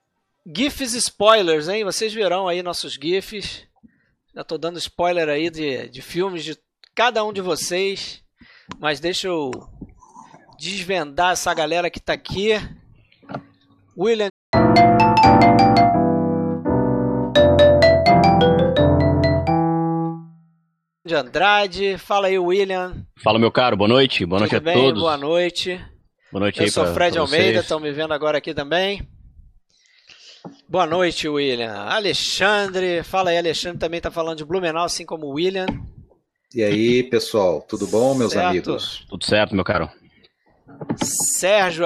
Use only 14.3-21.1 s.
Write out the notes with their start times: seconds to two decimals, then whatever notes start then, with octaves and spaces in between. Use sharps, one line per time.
14.53 B1 A2 F3 B3 E5
14.76 F5
15.00 A5
15.17 A5
15.23 B1 A2 F3 B3 D4 G5
15.42 F5
15.59 G5
15.77 F5
15.94 G2 E3 B3 E4
16.65 C2 B2 G3 B3 D4
17.35 F1 F2 D3 F3 B3 D5
17.59 D5
17.82 E5
18.06 G1 F2 C3 E3 G3 F5
18.24 G5
18.41 B4
18.59 C5
18.77 F1 F2 D3 D5
19.00 E5
19.24 E5
19.47 E3 G5